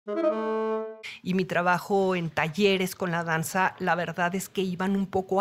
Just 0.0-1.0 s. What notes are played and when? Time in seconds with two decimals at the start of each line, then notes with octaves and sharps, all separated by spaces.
0.07 G#3
0.15 E4
0.23 D#4
0.30 A3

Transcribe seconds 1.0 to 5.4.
y mi trabajo en talleres con la danza, la verdad es que iban un poco